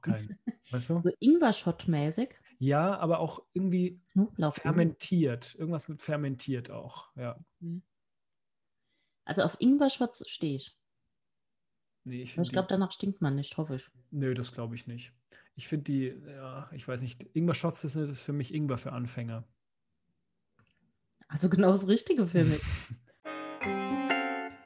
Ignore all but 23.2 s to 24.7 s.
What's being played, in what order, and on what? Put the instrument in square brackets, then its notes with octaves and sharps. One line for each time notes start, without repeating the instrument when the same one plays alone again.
[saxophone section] F#2 C#3 D#4
[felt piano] G3 C7 D#7 [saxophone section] C4
[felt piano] C#4
[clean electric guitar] F#4 A4 F5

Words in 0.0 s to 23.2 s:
keinen. weißt du? So Ingwer-Shot-mäßig? Ja, aber auch irgendwie Knoblauch fermentiert. Irgendwas mit fermentiert auch, ja. Mhm. Also auf Ingwer-Shots stehe ich. Nee, ich, ich glaube, danach stinkt man nicht, hoffe ich. Nö, das glaube ich nicht. Ich finde die, ja, ich weiß nicht, Ingwer-Shots ist, ist für mich Ingwer für Anfänger. Also genau das Richtige für mich.